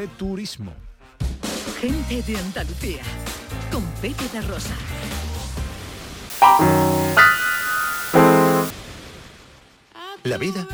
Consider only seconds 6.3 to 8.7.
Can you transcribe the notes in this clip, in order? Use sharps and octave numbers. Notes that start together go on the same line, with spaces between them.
G5 A#5 B5 D6
F#2 D#3
D#6 F6 F#6 A6 B6
E3 G#3 C4 A4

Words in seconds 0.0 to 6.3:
de turismo. Gente de Andalucía, con Pepe da Rosa.